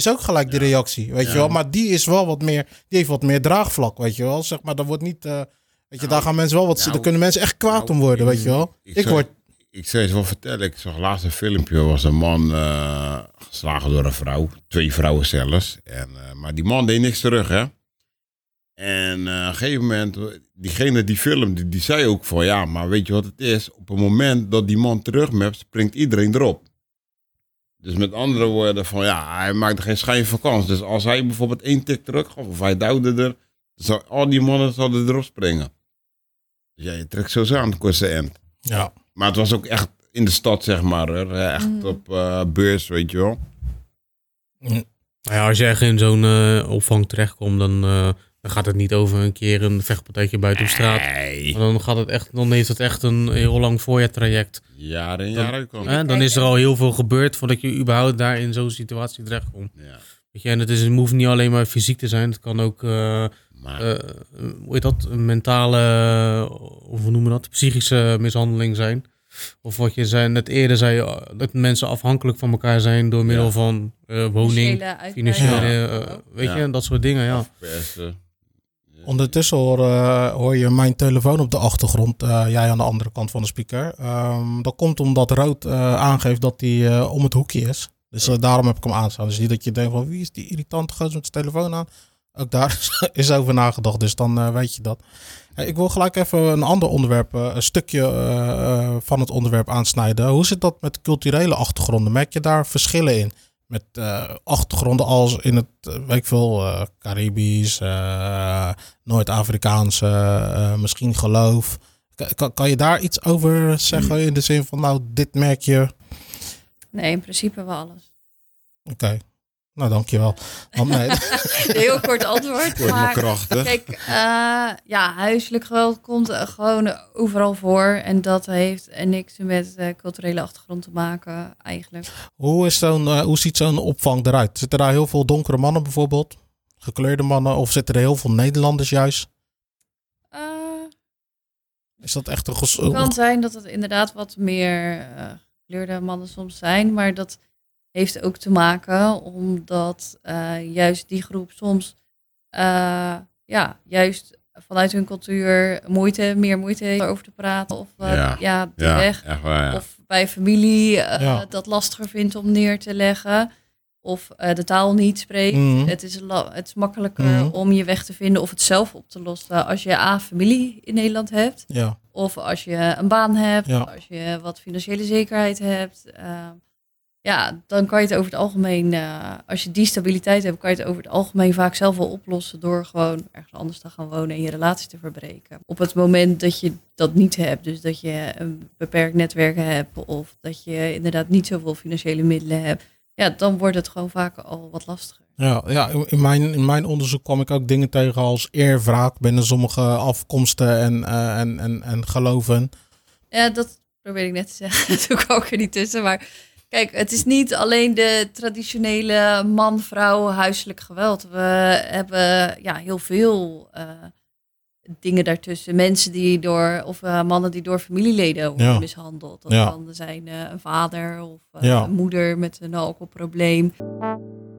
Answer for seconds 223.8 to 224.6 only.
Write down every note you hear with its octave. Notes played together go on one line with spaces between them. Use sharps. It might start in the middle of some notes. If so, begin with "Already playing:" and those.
Already playing: A2 G3 D4
A3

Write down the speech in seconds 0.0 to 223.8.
Is ook gelijk de reactie, weet je wel. Maar die is wel wat meer, die heeft wat meer draagvlak, weet je wel. Zeg maar, dat wordt niet, weet je, Nou, daar gaan mensen wel wat, nou, daar kunnen mensen echt kwaad nou, om worden, weet je wel. ik Ik zou- word, Ik zou je wel vertellen, ik zag laatst een filmpje, er was een man eh, geslagen door een vrouw, twee vrouwen zelfs. En, eh, maar die man deed niks terug, hè. En eh, op een gegeven moment, diegene die filmde, die zei ook van, ja, maar weet je wat het is? Op het moment dat die man terugmapt, springt iedereen erop. Dus met andere woorden van, ja, hij maakte geen schijn van kans. Dus als hij bijvoorbeeld één tik terug gaf, of hij duwde er, dan zou al die mannen zouden erop springen. Ja, je trekt zo aan het kortste eind. ja. Maar het was ook echt in de stad, zeg maar. Hoor. Echt Mhm. op eh, beurs, weet je wel. Nou ja, als je echt in zo'n eh, opvang terechtkomt, dan, eh, dan gaat het niet over een keer een vechtpartijtje buiten op straat. Nee. Maar dan, gaat het echt, dan heeft het echt een heel lang voorjaartraject. Jaren en Dan-? Dan is er al heel veel gebeurd voordat je überhaupt daar in zo'n situatie terechtkomt. Ja. Weet je, en het, is, het hoeft niet alleen maar fysiek te zijn. Het kan ook, eh, Maar eh, hoe heet dat, een mentale, of hoe noemen we dat, psychische mishandeling zijn. Of wat je zei, net eerder zei, eh, dat mensen afhankelijk van elkaar zijn door middel Ja. van eh, woning, Financiële uitbuiting. financiële, Ja. eh, weet Ja. je, dat soort dingen, ja. Ondertussen hoor, eh, hoor je mijn telefoon op de achtergrond. eh, jij aan de andere kant van de speaker. Ehm, dat komt omdat Rood eh, aangeeft dat hij eh, om het hoekje is. Dus eh, daarom heb ik hem aanstaan. Dus niet dat je denkt van wie is die irritante gozer met zijn telefoon aan. Ook daar is- over nagedacht. Dus dan eh, weet je dat. Eh, ik wil gelijk even een ander onderwerp, eh, een stukje van het onderwerp aansnijden. Hoe zit dat met culturele achtergronden? Merk je daar verschillen in? Met achtergronden als in het, weet ik veel, Caribisch, Noord-Afrikaanse, misschien geloof. Kan, kan, kan je daar iets over zeggen in de zin van, nou, dit merk je? Nee, in principe wel alles. Oké, nou dankjewel. Heel kort antwoord. Kort maar maar krachtig. Kijk, eh, ja, huiselijk geweld komt eh, gewoon overal voor. En dat heeft eh, niks met eh, culturele achtergrond te maken, eigenlijk. hoe, is zo'n, hoe ziet zo'n opvang eruit? Zitten daar heel veel donkere mannen bijvoorbeeld? Gekleurde mannen? Of zitten er heel veel Nederlanders juist? Eh, Is dat echt een... ges- Het kan zijn dat het inderdaad wat meer eh gekleurde mannen soms zijn, maar dat heeft ook te maken omdat eh, juist die groep soms eh, ja, juist vanuit hun cultuur moeite, meer moeite heeft om erover te praten of eh, Ja. ja. de Ja, weg echt waar. Ja. of bij familie eh, Ja. dat lastiger vindt om neer te leggen of eh, de taal niet spreekt. Mhm. Het, is het is makkelijker Mhm. om je weg te vinden of het zelf op te lossen als je A, familie in Nederland hebt. Ja, Of als je een baan hebt, Ja. als je wat financiële zekerheid hebt. Ja, dan kan je het over het algemeen, eh, als je die stabiliteit hebt, kan je het over het algemeen vaak zelf wel oplossen door gewoon ergens anders te gaan wonen en je relatie te verbreken. Op het moment dat je dat niet hebt, dus dat je een beperkt netwerk hebt of dat je inderdaad niet zoveel financiële middelen hebt, ja, dan wordt het gewoon vaak al wat lastiger. ja, ja in, mijn, in mijn onderzoek kwam ik ook dingen tegen als eerwraak binnen sommige afkomsten en, eh, en, en, en geloven. Ja, dat probeer ik net te zeggen. Toen kwam ik er niet tussen. Maar kijk, het is niet alleen de traditionele man-vrouw huiselijk geweld. We hebben ja, heel veel eh, dingen daartussen. Mensen die door, of eh, mannen die door familieleden worden Ja. mishandeld. Dat Ja. kan zijn eh, een vader of eh, Ja. een moeder met een alcoholprobleem.